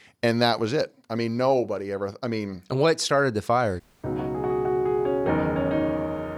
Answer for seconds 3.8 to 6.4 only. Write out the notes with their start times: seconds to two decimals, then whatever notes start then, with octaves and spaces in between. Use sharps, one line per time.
4.04 C#2 B2 F#3 D#4
4.19 F#4
4.34 G#4
4.44 F#4
4.50 G#4
4.65 F#4
4.85 G#4
5.05 C#4
5.26 F#1 E2 D#3 D#4
5.56 C#4
5.71 D#4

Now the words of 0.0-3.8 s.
and that was it. I mean, nobody ever. I mean, and what started the fire?